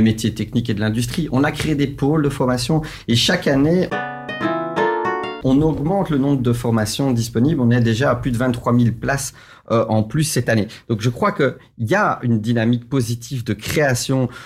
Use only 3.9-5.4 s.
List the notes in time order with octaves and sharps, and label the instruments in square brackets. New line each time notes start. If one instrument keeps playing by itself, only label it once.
[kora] C#3 B3 D5
D#5
E3 E4 F4
A#3 D4 F4 A4
F#4
F5